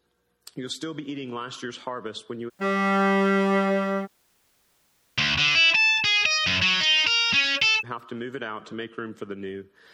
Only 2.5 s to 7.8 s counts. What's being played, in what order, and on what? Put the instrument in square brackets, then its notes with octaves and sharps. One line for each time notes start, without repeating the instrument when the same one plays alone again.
[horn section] G3
[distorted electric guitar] D2
D3
E4
A5
G#4
D#5
F#2
F#3
D#4
A#4
C#4
A4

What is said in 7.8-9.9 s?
have to move it out to make room for the new.